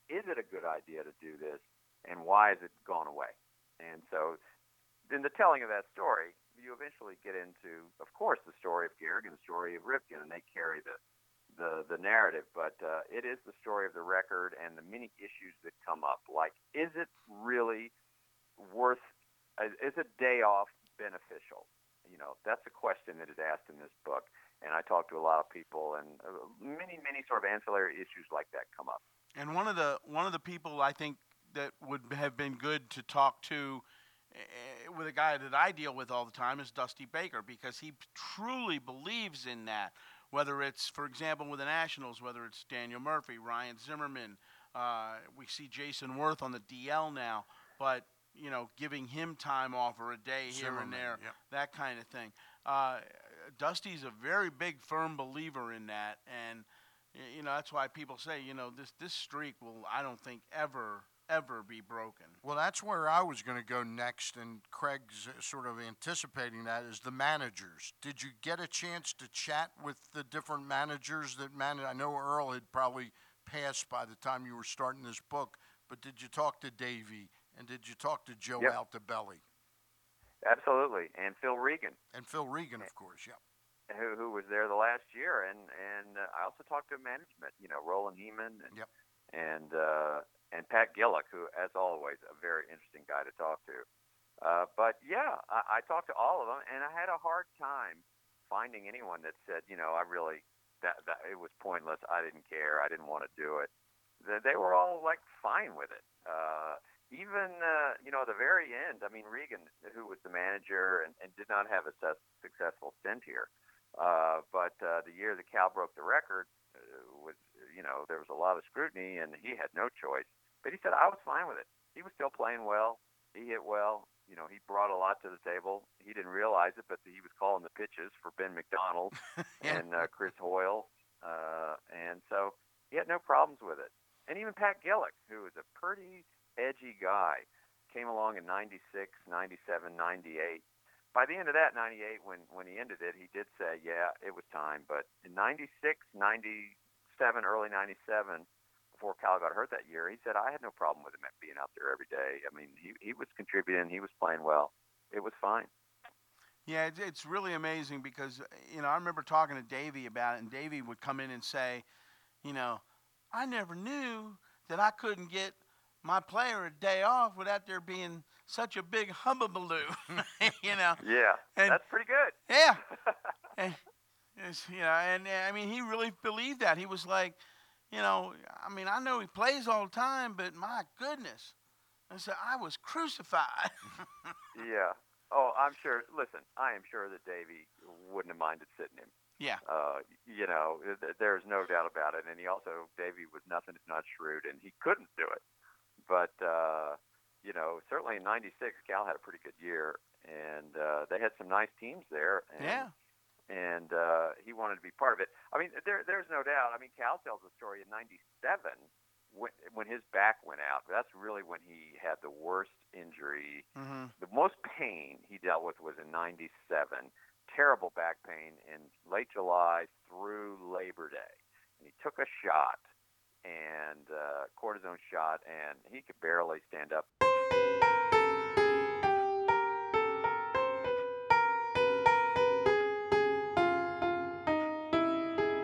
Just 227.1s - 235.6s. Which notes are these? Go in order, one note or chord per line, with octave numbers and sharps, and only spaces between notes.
C5
B4
A#4
A4
G#4
G4
A#4
A4
A#4
C5
B4
A#4
B4
A#4
B4
G#4
G#4
F4
F4
D#4
E4
G#4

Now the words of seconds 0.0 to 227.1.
Is it a good idea to do this? And why has it gone away? And so, in the telling of that story, you eventually get into, of course, the story of Gehrig and the story of Ripken, and they carry the the the narrative. But uh, it is the story of the record and the many issues that come up. Like, is it really worth? Is a day off beneficial? You know, that's a question that is asked in this book. And I talk to a lot of people, and uh, many, many sort of ancillary issues like that come up. And one of the one of the people I think that would have been good to talk to with a guy that I deal with all the time is Dusty Baker because he truly believes in that. Whether it's, for example, with the Nationals, whether it's Daniel Murphy, Ryan Zimmerman, uh, we see Jayson Werth on the DL now, but you know, giving him time off or a day here Zimmerman, and there, yep. that kind of thing. Uh, Dusty's a very big, firm believer in that, and you know that's why people say, you know, this this streak will, I don't think, ever ever be broken. Well, that's where I was going to go next, and Craig's uh, sort of anticipating that is the managers. Did you get a chance to chat with the different managers that manage? I know Earl had probably passed by the time you were starting this book, but did you talk to Davey and did you talk to Joe Yep. Altobelli Absolutely, and Phil Regan, and Phil Regan, of course? Yeah. who who was there the last year, and and uh, I also talked to management. You know, Roland Hemond and Yep. and uh, and Pat Gillick, who, as always, a very interesting guy to talk to. Uh, but yeah, I, I talked to all of them, and I had a hard time finding anyone that said, you know, I really that that it was pointless. I didn't care. I didn't want to do it. They, they were all like fine with it. Uh, even uh, you know, the very end, I mean, Regan, who was the manager and, and did not have a sus- successful stint here, uh, but uh, the year the Cal broke the record uh, was, you know, there was a lot of scrutiny, and he had no choice. But he said, I was fine with it. He was still playing well. He hit well. You know, he brought a lot to the table. He didn't realize it, but he was calling the pitches for Ben McDonald and uh, Chris Hoiles, uh, and so he had no problems with it. And even Pat Gillick, who was a pretty edgy guy, came along in 96, 97, 98. By the end of that 98, when, when he ended it, he did say, yeah, it was time. But in 96, 97, early 97, before Cal got hurt that year, he said, I had no problem with him being out there every day. I mean, he, he was contributing. He was playing well. It was fine. Yeah, it's, it's really amazing because you know I remember talking to Davey about it, and Davey would come in and say, you know, I never knew that I couldn't get my player a day off without there being such a big hubbubaloo. you know, Yeah, And- that's pretty good. yeah, and, you know, and I mean he really believed that. He was like, you know, I mean I know he plays all the time, but my goodness, I said I was crucified. Yeah. Oh, I'm sure. Listen, I am sure that Davey wouldn't have minded sitting him. yeah, Uh, you know, th- there's no doubt about it. And he also, Davey was nothing if not shrewd, and he couldn't do it. But uh, you know, certainly in '96, Cal had a pretty good year, and uh, they had some nice teams there. And, yeah. And uh, he wanted to be part of it. I mean, there, there's no doubt. I mean, Cal tells the story in '97 when, when his back went out. That's really when he had the worst injury. hmm The most pain he dealt with was in '97. Terrible back pain in late July through Labor Day, and he took a shot and uh, cortisone shot, and he could barely stand up.